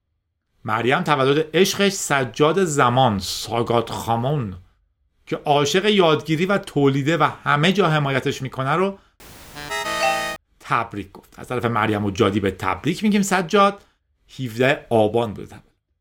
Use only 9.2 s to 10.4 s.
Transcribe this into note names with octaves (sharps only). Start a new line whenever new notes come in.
D3
G#4 E5 A#5
E3 A3 D#5
E5 G5